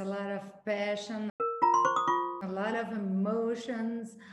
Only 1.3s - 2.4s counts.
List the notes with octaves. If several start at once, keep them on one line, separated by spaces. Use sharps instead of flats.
A#4
F4 A#5
C6
C5 C#6
D#6
F4 C#6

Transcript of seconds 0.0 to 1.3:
a lot of passion,